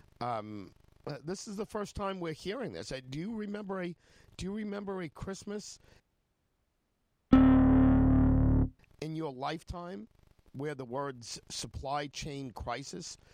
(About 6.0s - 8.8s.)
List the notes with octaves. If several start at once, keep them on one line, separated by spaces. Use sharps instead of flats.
D1 C4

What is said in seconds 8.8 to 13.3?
in your lifetime where the words supply chain crisis